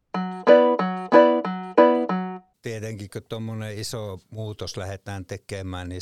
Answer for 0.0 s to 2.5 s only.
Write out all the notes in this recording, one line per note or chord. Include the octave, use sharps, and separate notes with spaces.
F#3
B3 E4 B4 D5
F#3
B3 E4 B4 D5
F#3
B3 E4 B4 D5
F#3